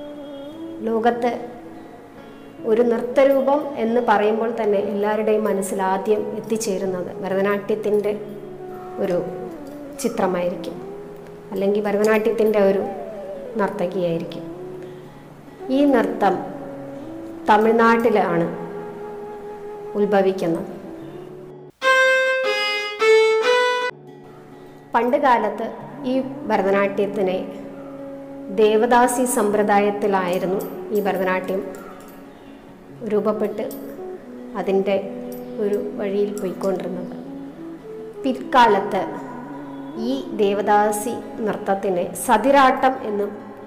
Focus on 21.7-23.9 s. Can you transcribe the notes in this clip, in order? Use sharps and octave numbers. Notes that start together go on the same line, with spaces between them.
C5
G#4
A4
B4